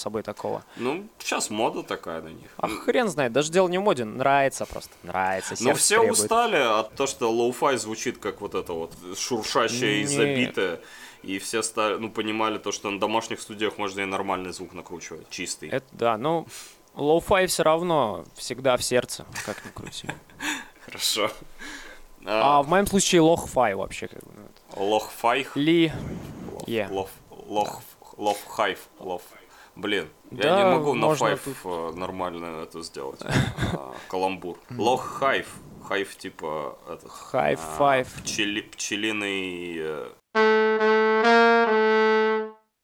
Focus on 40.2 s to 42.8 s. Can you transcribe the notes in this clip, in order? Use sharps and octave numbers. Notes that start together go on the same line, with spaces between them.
A3
A3
A#3
A3